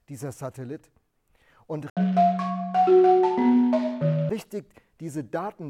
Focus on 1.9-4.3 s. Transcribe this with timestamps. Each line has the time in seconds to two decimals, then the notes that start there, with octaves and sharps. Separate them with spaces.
1.97 F#3
2.17 F5
2.39 C#6
2.74 F#5
2.87 F#4
3.04 F#5
3.23 A5
3.38 B3
3.73 D#5
4.01 D#3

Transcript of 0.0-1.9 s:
dieser Satellit. Und